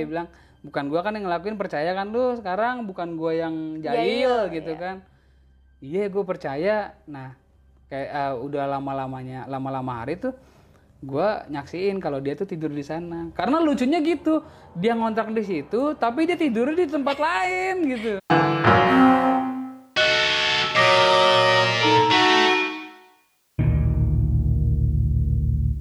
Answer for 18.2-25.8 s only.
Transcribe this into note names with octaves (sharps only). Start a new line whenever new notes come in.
D3 E3
A#1 F#2
C4
F#4 A4 D#5 F#6 G7
A#2 F#3 D#5 D6 C7
D#4 A4 A#5 D7
A3 F#4
A1 D2 A#2 D#3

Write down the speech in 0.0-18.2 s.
dia bilang bukan gua kan yang ngelakuin percaya kan lu sekarang? Bukan gua yang jahil gitu kan. Iya gue percaya. Nah kayak eh, udah lama lamanya lama lama hari tuh gua nyaksiin kalau dia tuh tidur di sana. Karena lucunya gitu dia ngontrak di situ tapi dia tidur di tempat lain gitu.